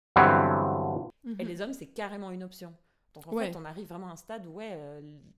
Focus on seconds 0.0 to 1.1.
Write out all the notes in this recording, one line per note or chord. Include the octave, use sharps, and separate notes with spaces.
G2 D3 E3 F#3 B3 C4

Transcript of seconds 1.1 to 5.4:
Mhm. Et les hommes, c'est carrément une option. Donc en Ouais. fait, on arrive vraiment à un stade où, ouais, euh,